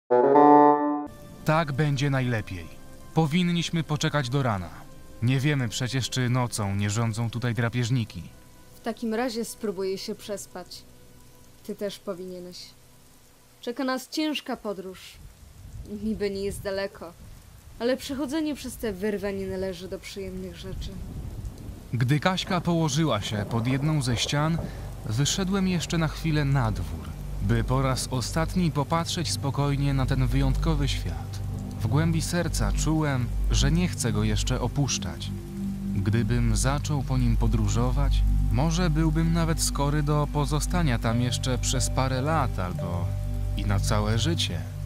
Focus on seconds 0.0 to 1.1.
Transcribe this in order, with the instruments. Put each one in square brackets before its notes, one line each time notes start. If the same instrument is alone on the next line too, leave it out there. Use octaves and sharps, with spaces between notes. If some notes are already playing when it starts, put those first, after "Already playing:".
[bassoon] B2
C#3
D3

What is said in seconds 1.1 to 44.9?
Tak będzie najlepiej. Powinniśmy poczekać do rana. Nie wiemy przecież, czy nocą nie rządzą tutaj drapieżniki. W takim razie spróbuję się przespać. Ty też powinieneś. Czeka nas ciężka podróż. Niby nie jest daleko, ale przechodzenie przez tę wyrwę nie należy do przyjemnych rzeczy. Gdy Kaśka położyła się pod jedną ze ścian, wyszedłem jeszcze na chwilę na dwór, by po raz ostatni popatrzeć spokojnie na ten wyjątkowy świat. W głębi serca czułem, że nie chcę go jeszcze opuszczać. Gdybym zaczął po nim podróżować, może byłbym nawet skory do pozostania tam jeszcze przez parę lat albo i na całe życie.